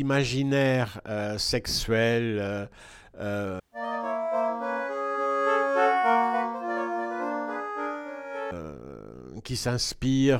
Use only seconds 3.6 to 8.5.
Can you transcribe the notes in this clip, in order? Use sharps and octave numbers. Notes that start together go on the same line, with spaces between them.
A#3 D5
D#5
D5
E4 C#5
A#3 C5
C#4 B4
G#4
C#4
A4
F#4 A4
A#3 A#4
A#3 B4
C5
F4
D5
C#5
A#3
D5
B4
D4 C5
G#4 B4
D4 A#4
C#4
A4